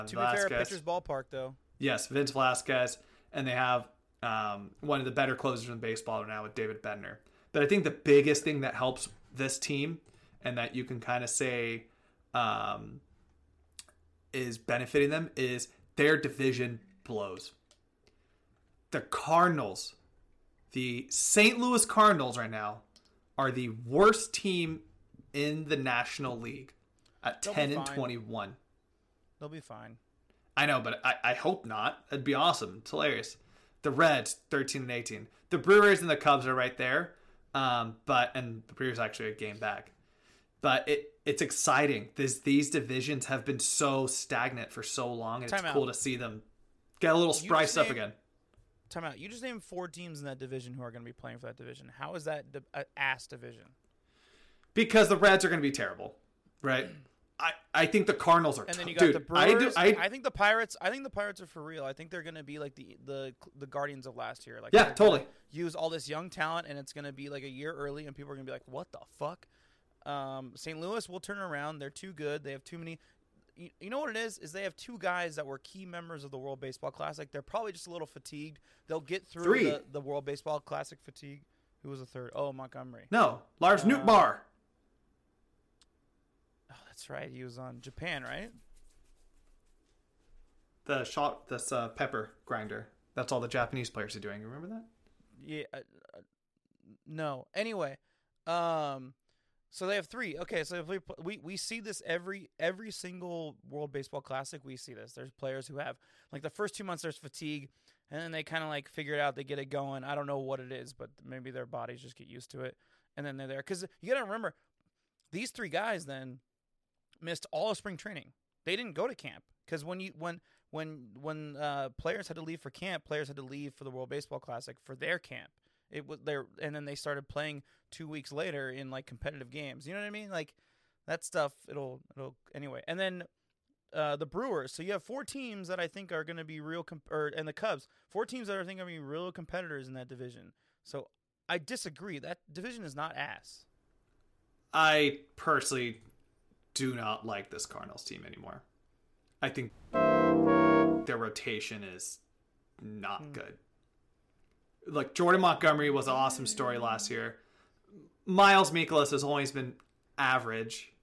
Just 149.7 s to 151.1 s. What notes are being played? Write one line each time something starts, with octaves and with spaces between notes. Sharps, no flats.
G2 E3 A#3 E4 C5 E5
A#4 C#5